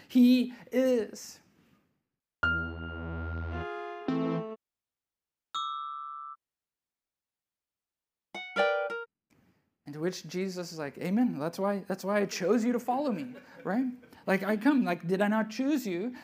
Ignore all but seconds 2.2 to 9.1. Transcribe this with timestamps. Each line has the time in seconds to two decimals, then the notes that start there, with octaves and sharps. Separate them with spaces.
2.43 E2 F6
3.51 F4 G#4
4.08 E3 A3 C4
5.55 D6 E6
8.34 F#5
8.56 A#4 B4 D5 G5
8.90 A#4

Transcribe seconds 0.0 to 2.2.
He is.